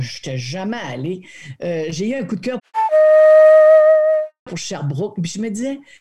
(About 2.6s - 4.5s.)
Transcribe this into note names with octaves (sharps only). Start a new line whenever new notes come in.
A5
D#5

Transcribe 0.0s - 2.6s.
je n'étais jamais allée. Euh, j'ai eu un coup de cœur